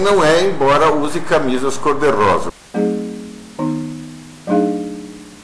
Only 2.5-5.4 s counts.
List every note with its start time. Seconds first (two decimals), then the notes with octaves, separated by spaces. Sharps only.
2.74 F#3 A3 C4 D#4 G#4
3.59 D#3 B3 D#4
4.47 F#3 A3 D4 D#4 G#4 F5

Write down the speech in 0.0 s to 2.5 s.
não é, embora use camisas cor-de-rosa,